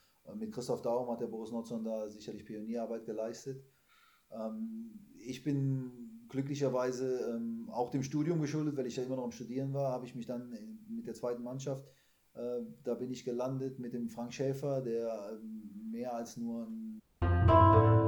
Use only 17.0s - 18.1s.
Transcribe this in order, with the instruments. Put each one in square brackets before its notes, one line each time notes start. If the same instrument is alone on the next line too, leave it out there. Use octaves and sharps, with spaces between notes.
[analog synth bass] F2 [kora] F3
[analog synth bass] A2
[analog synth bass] G2 [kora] C4 E4
[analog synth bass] A2 [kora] D3